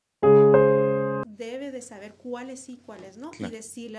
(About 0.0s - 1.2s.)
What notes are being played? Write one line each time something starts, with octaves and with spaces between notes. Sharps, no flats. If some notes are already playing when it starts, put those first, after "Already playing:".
C#3 G#3 G#4
C5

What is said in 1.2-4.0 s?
debe de saber cuáles sí, cuáles no y decirle